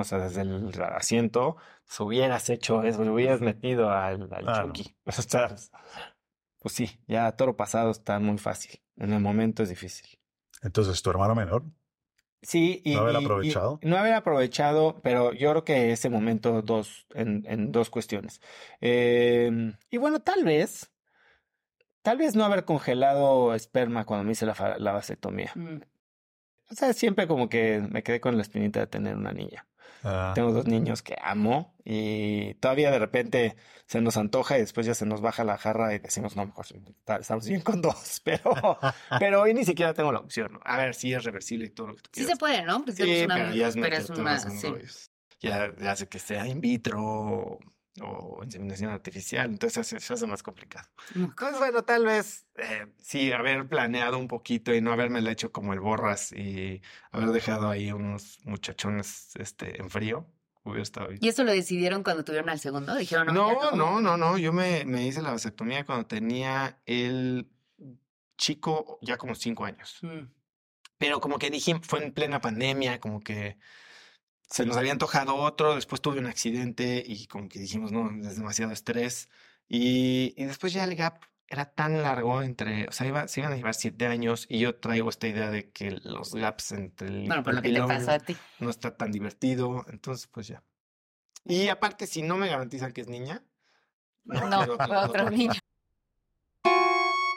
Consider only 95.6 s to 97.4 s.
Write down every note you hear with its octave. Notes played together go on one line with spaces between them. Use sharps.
F4 F#4 G#5 C#6